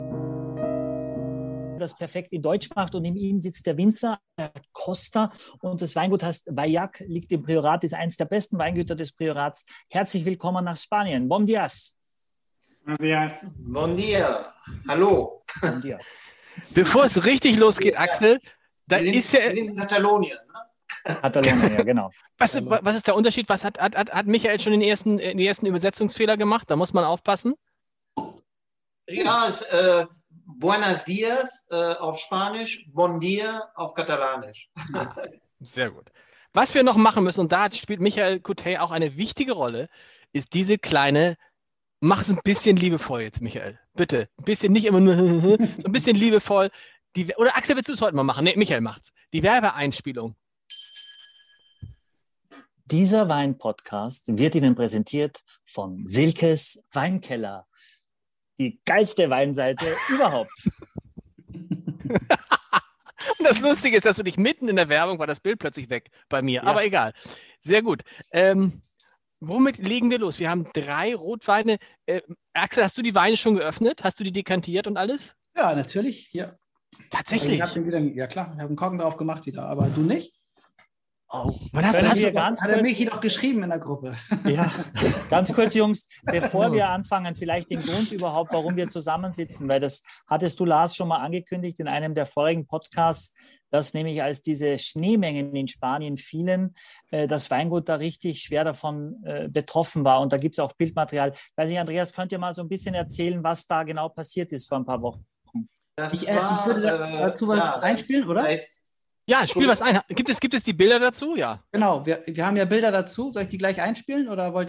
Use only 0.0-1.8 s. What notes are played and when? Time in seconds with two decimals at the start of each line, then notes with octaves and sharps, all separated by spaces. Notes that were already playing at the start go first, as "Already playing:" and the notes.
Already playing: C2 C3 D#3 D#5
0.10 C2 C3 D#3
0.57 D#5
0.62 C2 C3 D#3 E5
1.15 C2 C3 D#3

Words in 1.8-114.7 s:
das perfekt in Deutsch macht und neben ihm sitzt der Winzer Costa und das Weingut heißt Vallac, liegt im Priorat, ist eines der besten Weingüter des Priorats. Herzlich willkommen nach Spanien. Bon dias. Bon dias. Bon dia. Hallo. Bon dia. Bevor es richtig losgeht, Axel, da ist ja... In Katalonien, ne? Katalonien, ja, genau. Was, was, ist der Unterschied? Was hat, hat, hat Michael schon den ersten, den ersten Übersetzungsfehler gemacht? Da muss man aufpassen. Ja, es, äh, Buenos Dias äh, auf Spanisch, Bon Dia auf Katalanisch. Sehr gut. Was wir noch machen müssen, und da spielt Michael Coutet auch eine wichtige Rolle, ist diese kleine, mach es ein bisschen liebevoll jetzt, Michael. Bitte. Ein bisschen nicht immer nur, so ein bisschen liebevoll. Die, oder Axel, willst du es heute mal machen? Nee, Michael macht's. Die Werbeeinspielung. Dieser Wein-Podcast wird Ihnen präsentiert von Silkes Weinkeller die geilste Weinseite überhaupt. das Lustige ist, dass du dich mitten in der Werbung war das Bild plötzlich weg bei mir. Ja. Aber egal. Sehr gut. Ähm, womit legen wir los? Wir haben drei Rotweine. Äh, Axel, hast du die Weine schon geöffnet? Hast du die dekantiert und alles? Ja, natürlich. Ja. Tatsächlich. Also wieder, ja klar, ich habe einen Korken drauf gemacht wieder, aber du nicht? Oh, wann hast, hast du, ganz hat er Michi doch geschrieben in der Gruppe. Ja, ganz kurz, Jungs, bevor wir anfangen, vielleicht den Grund überhaupt, warum wir zusammensitzen, weil das hattest du, Lars, schon mal angekündigt in einem der vorigen Podcasts, dass nämlich als diese Schneemengen in Spanien fielen, äh, das Weingut da richtig schwer davon äh, betroffen war. Und da gibt es auch Bildmaterial. Weiß ich, Andreas, könnt ihr mal so ein bisschen erzählen, was da genau passiert ist vor ein paar Wochen? Das ich, äh, war, ich würde dazu was ja, einspielen, oder? Heißt, ja, spiel was ein. Gibt es, gibt es die Bilder dazu? Ja. Genau, wir, wir haben ja Bilder dazu. Soll ich die gleich einspielen oder wollt